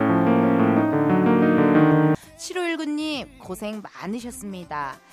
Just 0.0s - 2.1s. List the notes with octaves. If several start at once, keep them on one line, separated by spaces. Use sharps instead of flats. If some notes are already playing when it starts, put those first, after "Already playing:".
Already playing: A2 C#4
F3
A#3
C#4
A2
D#4
D3
F#3
A#3
D#4
D3
D#3
D#3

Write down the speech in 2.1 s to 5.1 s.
7519님 고생 많으셨습니다.